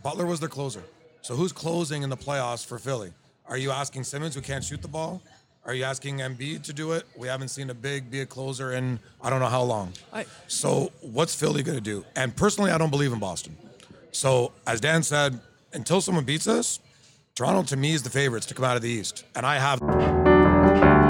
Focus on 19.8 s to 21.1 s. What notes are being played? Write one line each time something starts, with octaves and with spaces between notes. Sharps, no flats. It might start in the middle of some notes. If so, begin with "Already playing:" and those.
Already playing: D2
E1
E1
F#3 D4
E1
G3 D4
D2